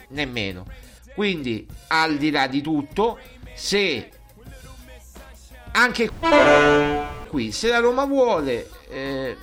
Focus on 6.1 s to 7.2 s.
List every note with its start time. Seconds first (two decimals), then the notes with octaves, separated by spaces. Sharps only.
6.23 E4
6.31 D4
6.38 C3
6.45 D3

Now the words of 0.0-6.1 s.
né meno. Quindi, al di là di tutto, se anche